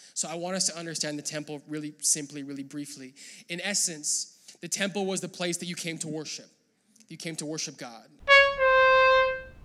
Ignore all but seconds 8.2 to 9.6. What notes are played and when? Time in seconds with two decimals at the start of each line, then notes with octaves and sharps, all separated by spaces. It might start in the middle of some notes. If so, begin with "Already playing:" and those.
8.29 C#5
8.60 C5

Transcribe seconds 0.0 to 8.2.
So I want us to understand the temple really simply, really briefly. In essence, the temple was the place that you came to worship. You came to worship God.